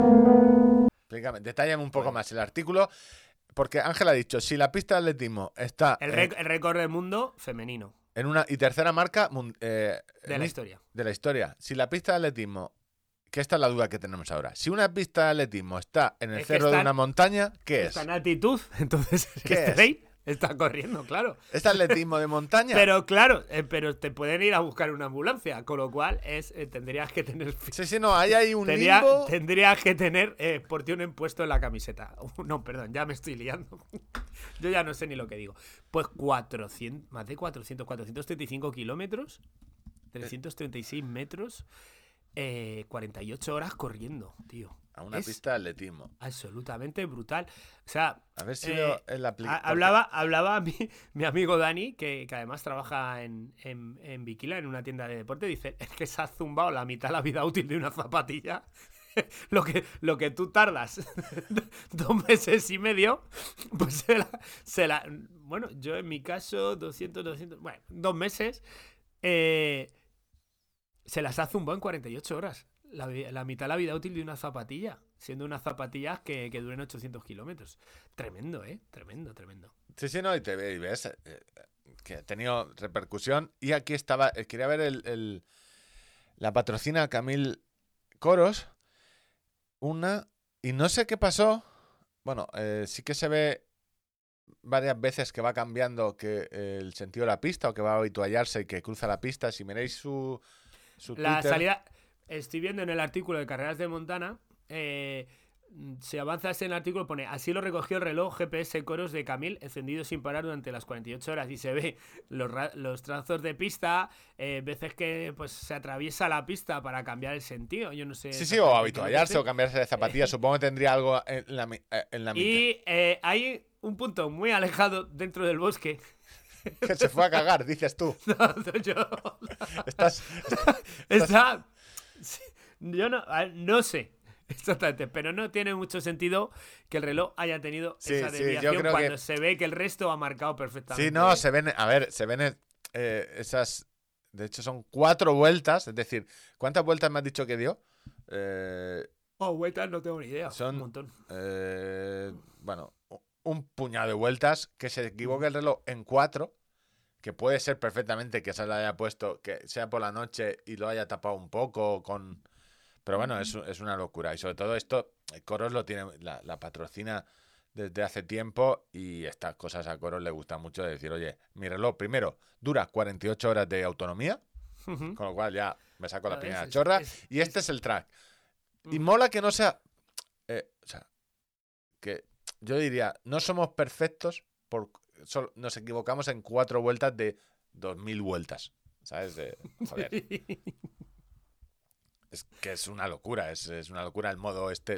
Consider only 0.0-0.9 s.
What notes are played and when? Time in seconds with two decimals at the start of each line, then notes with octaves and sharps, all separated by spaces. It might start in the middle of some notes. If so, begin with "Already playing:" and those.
Already playing: A#3 B3
0.09 A3
0.25 B3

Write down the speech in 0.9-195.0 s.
Explícame. Detállame un poco Pues más el artículo. Porque Ángel ha dicho, si la pista de atletismo está el récord del mundo femenino en una y tercera marca eh, de la is- historia. de la historia, si la pista de atletismo, que esta es la duda que tenemos ahora, si una pista de atletismo está en el Es cerro de una montaña, ¿qué es? Está en altitud, entonces ¿Qué es es? Está corriendo, claro. ¿Es atletismo de montaña? Pero claro, eh, pero te pueden ir a buscar una ambulancia, con lo cual es eh, tendrías que tener Sí, sí, no, ahí hay un Tendría- limbo. tendrías que tener eh, por ti un impuesto en la camiseta. No, perdón, ya me estoy liando. Yo ya no sé ni lo que digo. Pues 400, más de 400, 435 kilómetros, 336 metros, eh, 48 horas corriendo, tío. A una Es pista de atletismo. absolutamente brutal. O sea, eh, en la hablaba, hablaba mi, mi amigo Dani, que, que además trabaja en, en, en Bikila, en una tienda de deporte, dice, es que se ha zumbado la mitad de la vida útil de una zapatilla. lo, que, lo que tú tardas dos meses y medio, pues se la, se la- Bueno, yo en mi caso, 200, 200... Bueno, dos meses, eh, se las ha zumbado en 48 horas. La, mitad de la vida útil de una zapatilla, siendo unas zapatillas que, que duren 800 kilómetros. Tremendo, ¿eh? Tremendo, tremendo. Sí, sí, no, y te ves eh, que ha tenido repercusión. Y aquí estaba, eh, quería ver el, el- la patrocina Camil Coros. Una, y no sé qué pasó. Bueno, eh, sí que se ve varias veces que va cambiando que el sentido de la pista o que va a habituallarse y que cruza la pista. Si miráis su, su La Twitter- salida. Estoy viendo en el artículo de Carreras de Montana. eh, si avanzas en el artículo, pone así lo recogió el reloj GPS Coros de Camil, encendido sin parar durante las 48 horas. Y se ve los, los trazos de pista, eh, veces que pues se atraviesa la pista para cambiar el sentido. Yo no sé. Sí, sí, o habituallarse o cambiarse de zapatilla. Supongo que tendría algo en la, eh, en la mitad. Y eh, hay un punto muy alejado dentro del bosque. Que se fue a cagar, dices tú. yo, Estás, Está. Sí, Yo no, no sé exactamente, pero no tiene mucho sentido que el reloj haya tenido Sí, esa desviación cuando que- se ve que el resto ha marcado perfectamente. Sí, no, se ven, a ver, se ven eh, esas, de hecho son cuatro vueltas, es decir, ¿cuántas vueltas me has dicho que dio? Eh, Oh, vueltas no tengo ni idea. Son- Un montón. eh, bueno, un puñado de vueltas, que se equivoque el reloj en cuatro, que puede ser perfectamente que se lo haya puesto, que sea por la noche y lo haya tapado un poco con... Pero bueno, es, es una locura. Y sobre todo esto, Coros lo tiene, la, la patrocina desde hace tiempo y estas cosas a Coros le gusta mucho de decir, oye, mi reloj primero dura 48 horas de autonomía, con lo cual ya me saco la No, primera chorra. es- y este es, el track. Y mola que no sea. eh, o sea, que yo diría, no somos perfectos, por, nos equivocamos en cuatro vueltas de 2000 vueltas. ¿Sabes? De, joder, es que es una locura, es, es una locura el modo este.